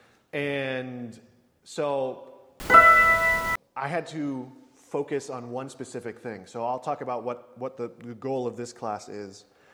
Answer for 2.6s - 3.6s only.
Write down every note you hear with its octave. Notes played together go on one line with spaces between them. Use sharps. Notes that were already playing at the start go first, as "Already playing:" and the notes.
B4 E5